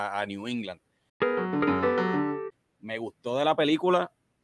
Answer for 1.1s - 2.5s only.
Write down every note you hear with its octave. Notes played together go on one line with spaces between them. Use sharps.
B3 G#4 A#4
F#3
D3
F#2 G#4 A#4
B3 G4 A4
F#3
D3